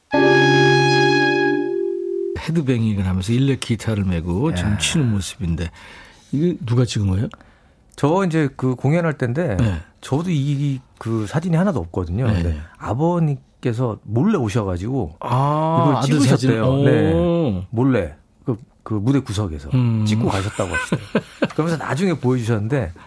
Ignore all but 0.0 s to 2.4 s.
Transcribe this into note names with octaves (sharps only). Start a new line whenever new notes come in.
C#3 D4 F4 G4 G#5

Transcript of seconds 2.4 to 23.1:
헤드뱅잉을 하면서 일렉 기타를 메고 지금 치는 모습인데 이게 누가 찍은 거예요? 저 이제 그 공연할 때인데 네. 저도 이그 사진이 하나도 없거든요. 네. 근데 아버님께서 몰래 오셔가지고 아, 이걸 찍으셨대요. 네. 오. 몰래 그, 그 무대 구석에서 음. 찍고 가셨다고 하시더라고요. 그러면서 나중에 보여주셨는데